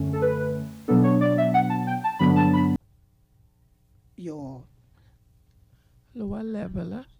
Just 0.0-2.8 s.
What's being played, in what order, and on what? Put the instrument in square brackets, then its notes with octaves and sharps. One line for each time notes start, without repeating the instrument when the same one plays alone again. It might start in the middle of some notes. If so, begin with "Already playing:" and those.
Already playing: [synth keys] F#2 D3 A3 C#4
A4
B4
B2 F#3 B3 D4 A4
C#5
D5
E5
F#5
A5
G5
A5
G2 D3 F#3 B3 D4 B5
A5
B5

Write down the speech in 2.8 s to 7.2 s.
your Lower level, eh?